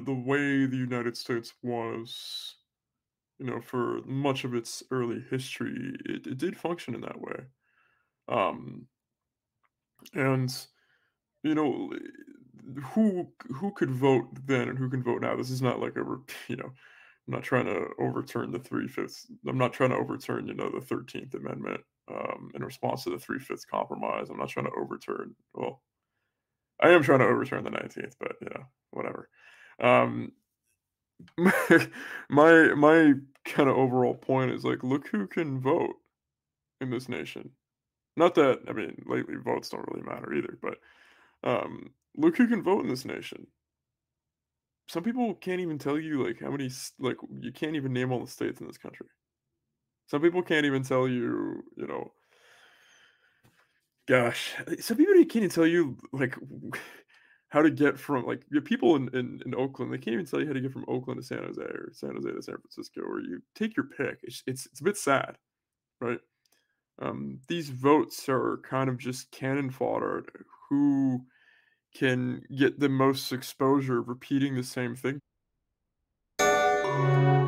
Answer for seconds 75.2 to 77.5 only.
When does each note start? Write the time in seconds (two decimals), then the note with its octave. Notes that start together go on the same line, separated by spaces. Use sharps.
76.39 D4 G#4 B4 F#5
76.84 C#3 F#4 G4 B5